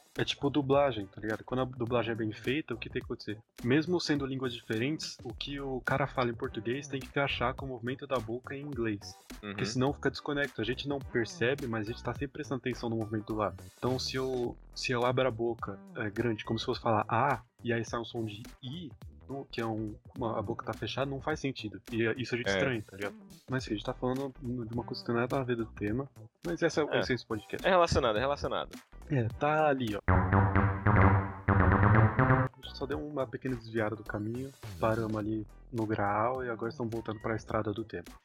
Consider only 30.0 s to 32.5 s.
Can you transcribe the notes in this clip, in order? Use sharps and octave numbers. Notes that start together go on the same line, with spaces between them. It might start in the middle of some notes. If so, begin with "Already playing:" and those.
F#2
G2
G2
G#2
F#2
G2
G2
F#2
G2
G#2
A2
C3
C3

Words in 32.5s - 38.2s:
A gente só deu uma pequena desviada do caminho, paramos ali no Graal e agora estamos voltando para a estrada do tempo.